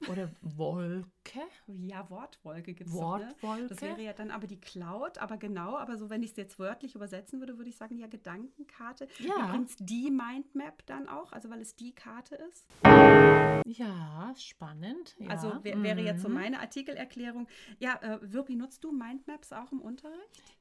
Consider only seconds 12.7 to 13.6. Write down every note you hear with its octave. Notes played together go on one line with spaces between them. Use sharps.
C#2 A2 D#3 G#4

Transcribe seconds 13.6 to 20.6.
Ja, spannend. Ja. Also wär, wäre jetzt so Mhm. meine Artikelerklärung. Ja, äh, Wirpi, nutzt du Mindmaps auch im Unterricht?